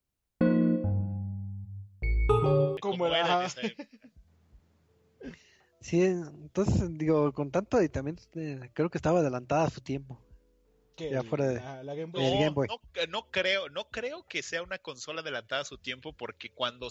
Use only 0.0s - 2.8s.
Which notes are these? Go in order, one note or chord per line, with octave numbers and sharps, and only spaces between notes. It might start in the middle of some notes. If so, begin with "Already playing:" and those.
F3 A#3 D#4 C5
G2
A1 C#7
A#2 G#4 A4 D#6
D3 G4 C#5